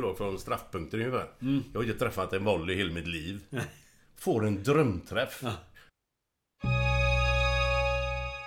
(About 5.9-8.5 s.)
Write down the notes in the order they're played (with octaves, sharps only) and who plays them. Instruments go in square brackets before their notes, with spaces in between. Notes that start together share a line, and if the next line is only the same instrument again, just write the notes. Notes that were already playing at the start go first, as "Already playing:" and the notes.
[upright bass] B1 [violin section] C#5 G#5 D#6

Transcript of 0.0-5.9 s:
då från straffpunkter ungefär. Mm. Jag har inte träffat en volley i hela mitt liv. Får en drömträff.